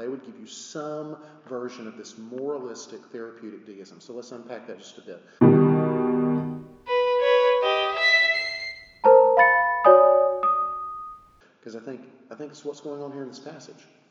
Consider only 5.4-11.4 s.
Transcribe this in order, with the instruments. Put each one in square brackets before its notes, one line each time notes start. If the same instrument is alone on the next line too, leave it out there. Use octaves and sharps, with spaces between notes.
[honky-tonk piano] B2 D#3 G3
[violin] B4
B4 C#5
G4 D#5
E5 B6
C7
[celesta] A#4 C5 A5 A#5
F5 B5 A6 C#7
F#4 C#5 D5 G#5 D#6
D#6